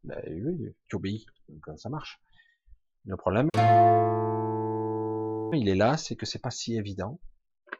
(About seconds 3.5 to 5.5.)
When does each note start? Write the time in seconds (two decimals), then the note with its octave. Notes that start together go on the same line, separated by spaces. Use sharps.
3.54 A2 F4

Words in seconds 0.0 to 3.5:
Ben oui, tu obéis, donc ça marche. Le problème,